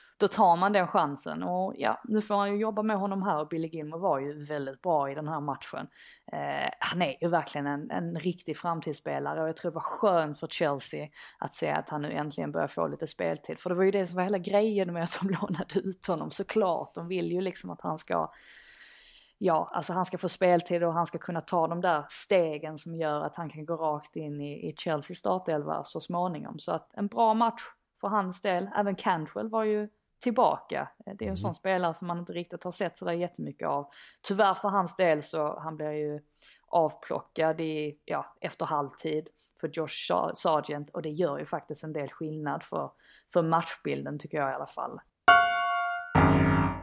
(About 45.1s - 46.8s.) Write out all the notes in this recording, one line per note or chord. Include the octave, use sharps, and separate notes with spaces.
F5 C#6 F6 F#6
G#1 F#2